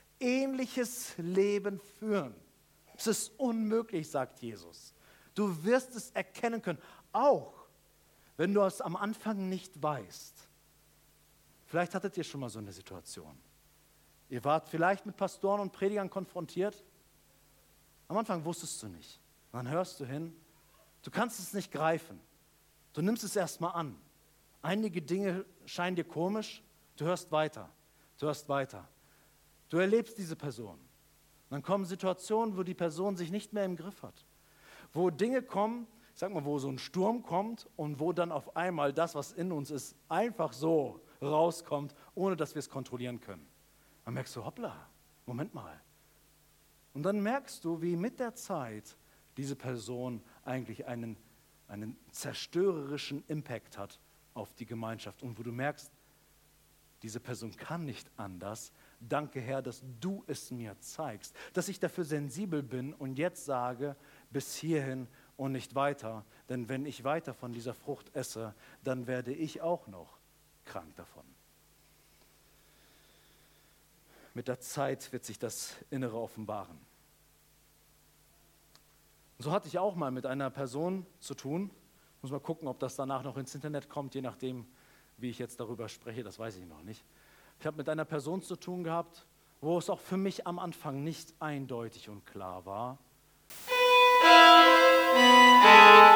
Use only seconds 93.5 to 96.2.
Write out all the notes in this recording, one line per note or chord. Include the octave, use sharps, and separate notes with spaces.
B4
E4 F5
C5
B3 B5
G#3 A4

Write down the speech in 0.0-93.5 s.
ähnliches Leben führen. Es ist unmöglich, sagt Jesus. Du wirst es erkennen können, auch wenn du es am Anfang nicht weißt. Vielleicht hattet ihr schon mal so eine Situation. Ihr wart vielleicht mit Pastoren und Predigern konfrontiert. Am Anfang wusstest du nicht. dann hörst du hin. Du kannst es nicht greifen. Du nimmst es erstmal an. Einige Dinge scheinen dir komisch. Du hörst weiter. Du hörst weiter. Du erlebst diese Person. Dann kommen Situationen, wo die Person sich nicht mehr im Griff hat. Wo Dinge kommen, ich sag mal, wo so ein Sturm kommt und wo dann auf einmal das, was in uns ist, einfach so rauskommt, ohne dass wir es kontrollieren können. Dann merkst du, hoppla, Moment mal. Und dann merkst du, wie mit der Zeit diese Person eigentlich einen, einen zerstörerischen Impact hat auf die Gemeinschaft und wo du merkst, diese Person kann nicht anders. Danke Herr, dass du es mir zeigst, dass ich dafür sensibel bin und jetzt sage, bis hierhin und nicht weiter. Denn wenn ich weiter von dieser Frucht esse, dann werde ich auch noch krank davon. Mit der Zeit wird sich das Innere offenbaren. So hatte ich auch mal mit einer Person zu tun. Muss mal gucken, ob das danach noch ins Internet kommt, je nachdem, wie ich jetzt darüber spreche, das weiß ich noch nicht. Ich habe mit einer Person zu tun gehabt, wo es auch für mich am Anfang nicht eindeutig und klar war,